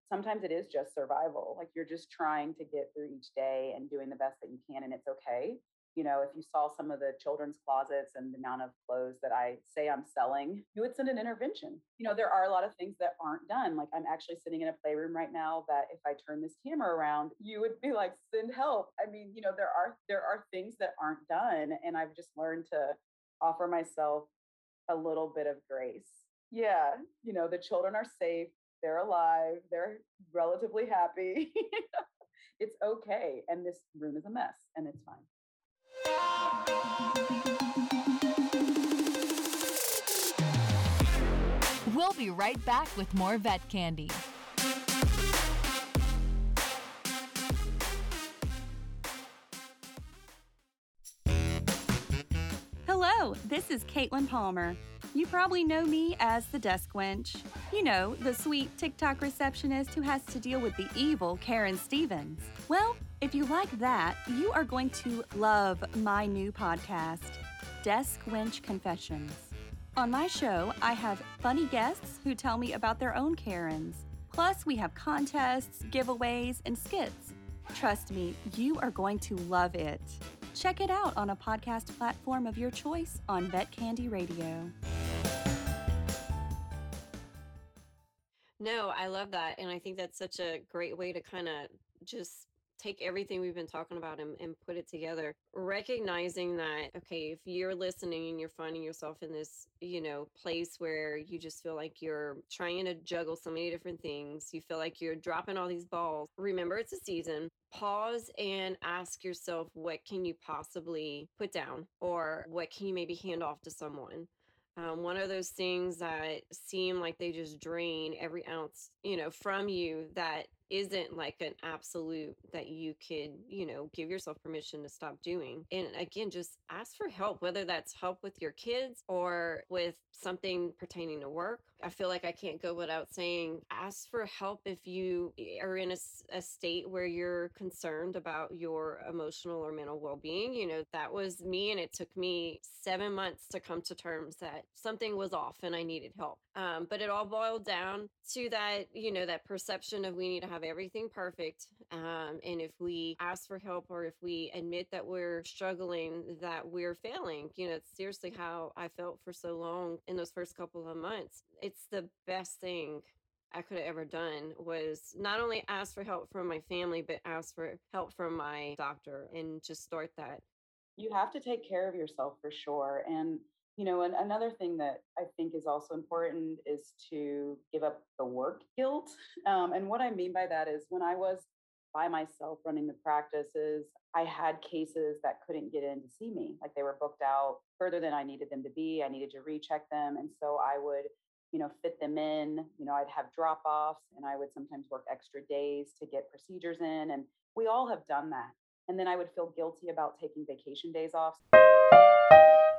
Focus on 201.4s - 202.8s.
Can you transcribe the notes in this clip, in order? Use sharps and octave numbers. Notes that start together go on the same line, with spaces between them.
C5 D#5
D5 F5
D#5 G5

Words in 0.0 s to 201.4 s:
Sometimes it is just survival. Like you're just trying to get through each day and doing the best that you can. And it's okay you know, if you saw some of the children's closets and the amount of clothes that I say I'm selling, you would send an intervention. You know, there are a lot of things that aren't done. Like I'm actually sitting in a playroom right now that if I turn this camera around, you would be like, send help. I mean, you know, there are there are things that aren't done. And I've just learned to offer myself a little bit of grace. Yeah, you know, the children are safe, they're alive, they're relatively happy. it's okay. And this room is a mess and it's fine. We'll be right back with more vet candy. Hello, this is Caitlin Palmer. You probably know me as the Desk Wench. You know, the sweet TikTok receptionist who has to deal with the evil Karen Stevens. Well, if you like that, you are going to love my new podcast, Desk Wench Confessions. On my show, I have funny guests who tell me about their own Karens. Plus, we have contests, giveaways, and skits. Trust me, you are going to love it. Check it out on a podcast platform of your choice on Vet Candy Radio. No, I love that. And I think that's such a great way to kind of just take everything we've been talking about and, and put it together recognizing that okay if you're listening and you're finding yourself in this you know place where you just feel like you're trying to juggle so many different things you feel like you're dropping all these balls remember it's a season pause and ask yourself what can you possibly put down? Or what can you maybe hand off to someone? Um, one of those things that seem like they just drain every ounce you know from you that isn't like an absolute that you could, you know, give yourself permission to stop doing. And again, just ask for help, whether that's help with your kids or with something pertaining to work. I feel like I can't go without saying ask for help if you eh, are in a, a state where you're concerned about your emotional or mental well being. You know, that was me, and it took me seven months to come to terms that something was off and I needed help. Um, but it all boiled down to that, you know, that perception of we need to have everything perfect. Um, and if we ask for help or if we admit that we're struggling, that we're failing, you know, it's seriously how I felt for so long in those first couple of months. It's the best thing I could have ever done was not only ask for help from my family, but ask for help from my doctor and just start that. You have to take care of yourself for sure. And you know, and another thing that I think is also important is to give up the work guilt. Um, and what I mean by that is when I was by myself running the practices, I had cases that couldn't get in to see me. Like they were booked out further than I needed them to be. I needed to recheck them. And so I would, you know, fit them in. You know, I'd have drop offs and I would sometimes work extra days to get procedures in. And we all have done that. And then I would feel guilty about taking vacation days off.